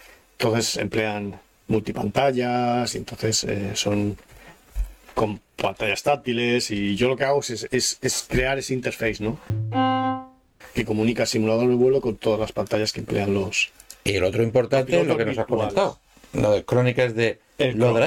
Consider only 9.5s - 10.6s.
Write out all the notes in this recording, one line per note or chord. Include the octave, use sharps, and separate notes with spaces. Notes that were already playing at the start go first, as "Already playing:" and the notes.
Already playing: A2
C4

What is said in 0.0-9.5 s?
Entonces emplean multipantallas, y entonces eh, son con pantallas táctiles y yo lo que hago es, es- es crear ese interface, ¿no?